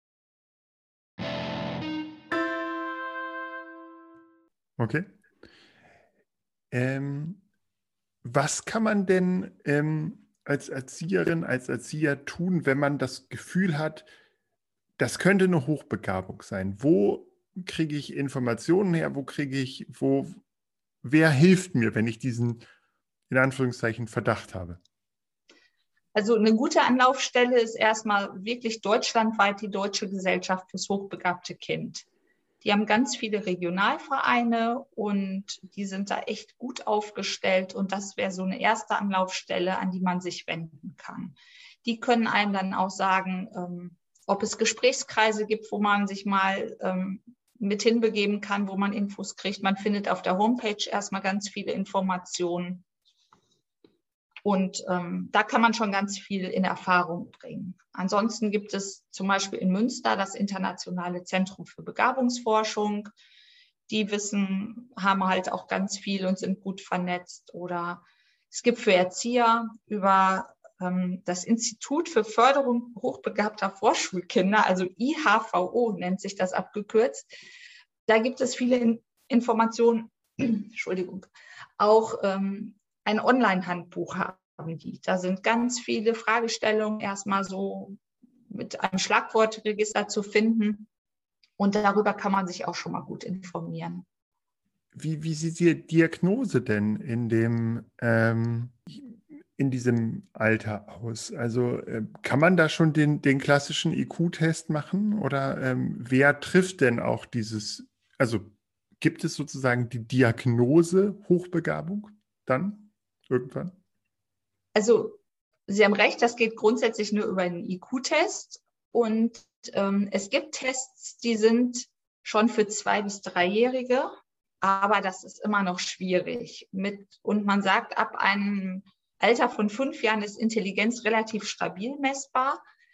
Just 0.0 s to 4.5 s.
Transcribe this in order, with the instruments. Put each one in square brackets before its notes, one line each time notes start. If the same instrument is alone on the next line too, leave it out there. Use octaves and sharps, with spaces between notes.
[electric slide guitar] F2 A2 C3 D4 E5
D#4
[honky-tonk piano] E4 A6 [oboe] C5